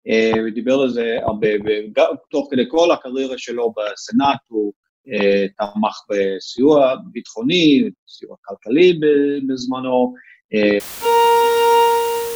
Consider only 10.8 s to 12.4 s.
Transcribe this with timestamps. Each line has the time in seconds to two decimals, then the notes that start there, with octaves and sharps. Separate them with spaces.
11.02 A#4 A#5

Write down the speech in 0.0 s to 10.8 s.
הוא דיבר על זה הרבה, תוך כדי כל הקריירה שלו בסנאט הוא תמך בסיוע ביטחוני, סיוע כלכלי בזמנו,